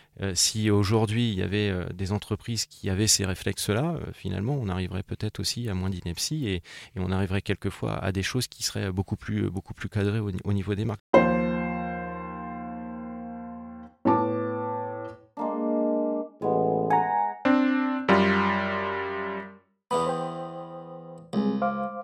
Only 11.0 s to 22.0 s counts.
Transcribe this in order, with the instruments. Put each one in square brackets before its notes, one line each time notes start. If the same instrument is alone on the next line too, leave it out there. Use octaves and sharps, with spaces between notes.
[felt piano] D#2 F3 C5
A2 B3 A5 D6
[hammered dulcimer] G#3 A#3 D4
[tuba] A1 [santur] G#3 B3
[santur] F#5 [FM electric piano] G#5 A#5
[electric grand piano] C4 D4
F#2 G3 F4
[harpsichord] E2 E3 B3 [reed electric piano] B5
[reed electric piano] C5 G5
[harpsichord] C#2 [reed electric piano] G3 C4 G#4
[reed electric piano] C5 F5 D6